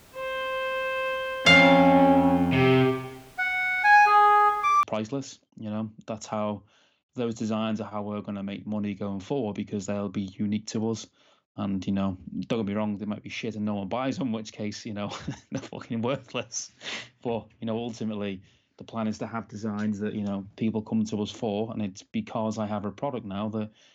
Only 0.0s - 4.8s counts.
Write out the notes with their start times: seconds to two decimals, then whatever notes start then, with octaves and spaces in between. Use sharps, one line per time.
0.15 C5
1.46 F2 C#4 F5
2.53 C3 G4
3.38 F#5
3.84 G#5
4.06 G#4
4.63 D6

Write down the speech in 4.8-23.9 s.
priceless. You know, that's how those designs are how we're going to make money going forward because they'll be unique to us. And you know, don't get me wrong, they might be shit and no one buys them, in which case, you know, they're fucking worthless. But you know, ultimately, the plan is to have designs that you know people come to us for, and it's because I have a product now that